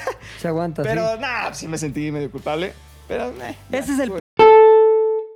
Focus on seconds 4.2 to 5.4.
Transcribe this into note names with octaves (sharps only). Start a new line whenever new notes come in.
A4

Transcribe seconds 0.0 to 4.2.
Se aguanta, sí. Pero nada, sí me sentí medio culpable. Pero, eh, ya, Ese es el güey.